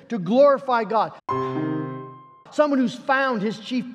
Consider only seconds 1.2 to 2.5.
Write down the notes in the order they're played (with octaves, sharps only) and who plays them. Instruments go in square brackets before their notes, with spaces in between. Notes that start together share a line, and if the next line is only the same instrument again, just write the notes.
[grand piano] C3 [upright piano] C6
[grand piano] D#3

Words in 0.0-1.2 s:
to glorify God,